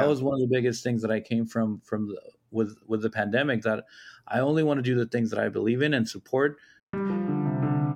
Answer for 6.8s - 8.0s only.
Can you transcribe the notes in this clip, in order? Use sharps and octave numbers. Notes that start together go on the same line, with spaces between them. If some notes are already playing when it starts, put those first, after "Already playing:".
G3
F3
D3
C3
D3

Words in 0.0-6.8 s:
that was one of the biggest things that I came from from the, with with the pandemic that I only want to do the things that I believe in and support